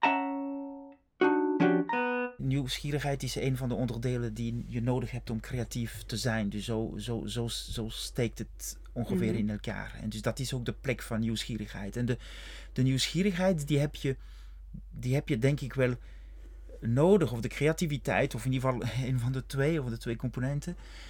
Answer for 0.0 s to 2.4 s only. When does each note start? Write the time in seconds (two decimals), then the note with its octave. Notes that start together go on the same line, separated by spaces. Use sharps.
0.03 C#4 E5 F#5 A5 A#5
1.21 D4 D#4 F#4
1.60 F3 C#4 D4 F#4 G4
1.89 B3 A#5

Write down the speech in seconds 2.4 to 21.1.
Nieuwsgierigheid is een van de onderdelen die je nodig hebt om creatief te zijn. Dus zo, zo, zo, zo steekt het ongeveer mhm. in elkaar. En dus dat is ook de plek van nieuwsgierigheid. En de, de nieuwsgierigheid die heb je die heb je denk ik wel nodig. Of de creativiteit, of in ieder geval een van de twee, of de twee componenten.